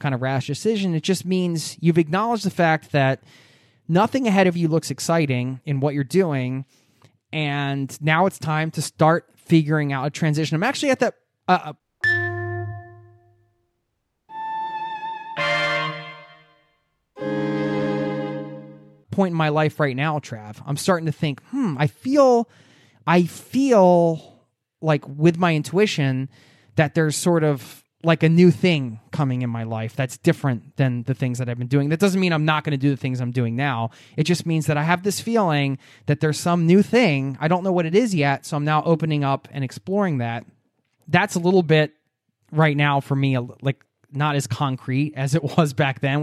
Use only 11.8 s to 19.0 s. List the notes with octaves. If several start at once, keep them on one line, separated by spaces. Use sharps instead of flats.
G#2 F4 A6
A5
D#3 D5 F5 C6
D3 G#3 D#4 G#4 C5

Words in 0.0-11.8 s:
kind of rash decision. It just means you've acknowledged the fact that nothing ahead of you looks exciting in what you're doing. And now it's time to start figuring out a transition. I'm actually at that uh, uh,